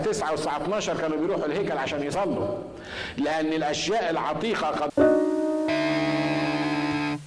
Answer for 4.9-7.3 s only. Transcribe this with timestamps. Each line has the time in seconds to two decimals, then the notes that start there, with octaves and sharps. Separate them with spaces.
4.97 D4 D#4 F#4 D#5
5.69 D3 E5